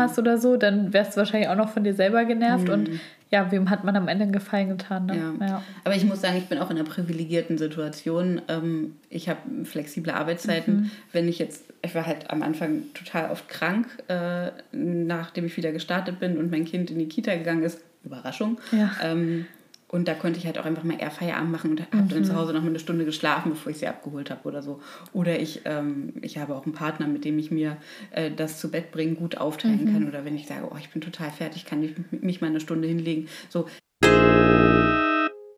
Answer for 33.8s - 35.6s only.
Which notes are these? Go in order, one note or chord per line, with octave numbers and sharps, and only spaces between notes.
A#1 D#4 G#4 C5 E5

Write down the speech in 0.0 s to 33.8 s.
hast oder so, dann wärst du wahrscheinlich auch noch von dir selber genervt mhm. und ja, wem hat man am Ende einen Gefallen getan? Ne? Ja. ja. Aber ich muss sagen, ich bin auch in einer privilegierten Situation. Ähm, ich habe flexible Arbeitszeiten. Mhm. Wenn ich jetzt, ich war halt am Anfang total oft krank, äh, nachdem ich wieder gestartet bin und mein Kind in die Kita gegangen ist. Überraschung. Ja. Und da konnte ich halt auch einfach mal eher Feierabend machen und habe mhm. dann zu Hause noch mal eine Stunde geschlafen, bevor ich sie abgeholt habe oder so. Oder ich, ähm, ich habe auch einen Partner, mit dem ich mir äh, das zu Bett bringen gut aufteilen mhm. kann. Oder wenn ich sage, oh, ich bin total fertig, kann ich mich mal eine Stunde hinlegen. So